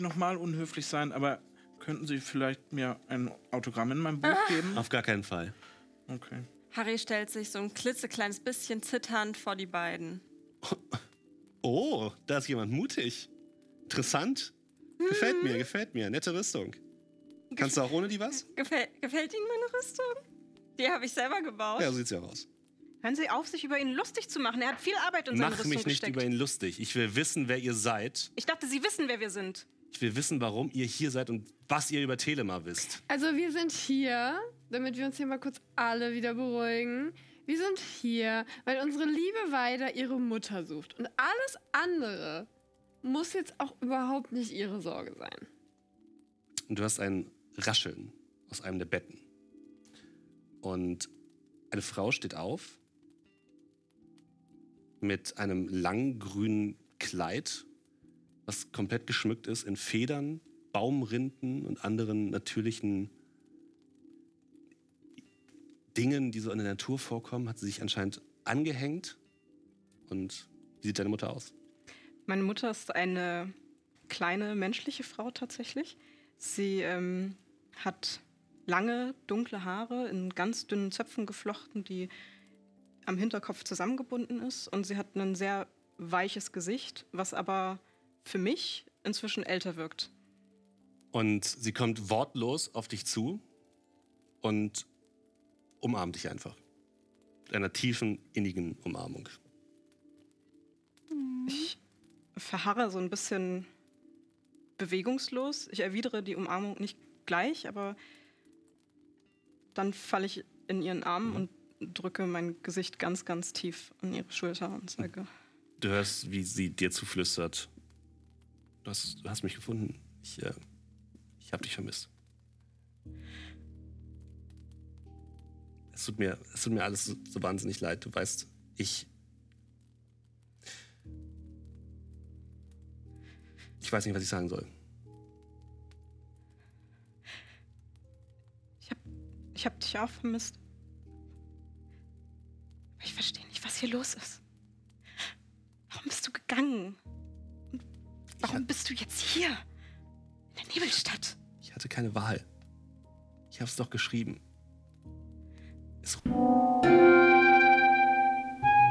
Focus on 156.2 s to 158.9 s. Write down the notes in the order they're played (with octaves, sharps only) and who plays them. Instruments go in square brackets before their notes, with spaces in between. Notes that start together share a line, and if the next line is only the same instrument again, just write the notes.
[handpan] B3 C4 D4
[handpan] C4 [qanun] F4 [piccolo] G5
[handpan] B2 [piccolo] G#5